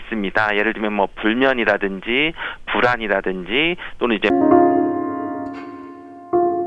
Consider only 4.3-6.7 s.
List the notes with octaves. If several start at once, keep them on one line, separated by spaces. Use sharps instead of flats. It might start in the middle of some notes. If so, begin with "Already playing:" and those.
Already playing: C#4 F4
D#4
F4
F4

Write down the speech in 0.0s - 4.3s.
있습니다. 예를 들면 뭐 불면이라든지 불안이라든지 또는 이제